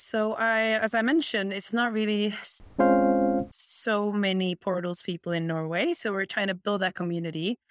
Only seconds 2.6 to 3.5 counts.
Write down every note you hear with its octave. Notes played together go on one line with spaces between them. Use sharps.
G#3 C4 C#4 F4 C5 F5